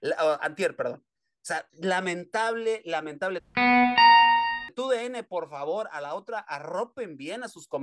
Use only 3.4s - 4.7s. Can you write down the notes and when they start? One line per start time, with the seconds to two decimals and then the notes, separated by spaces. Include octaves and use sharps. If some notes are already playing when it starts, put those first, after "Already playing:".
3.57 B3
3.98 A#5